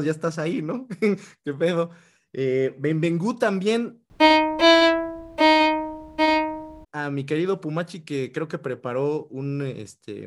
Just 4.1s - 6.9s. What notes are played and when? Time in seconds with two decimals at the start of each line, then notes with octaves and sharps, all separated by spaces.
4.20 D#4
4.60 E4
5.39 D#4
6.19 D#4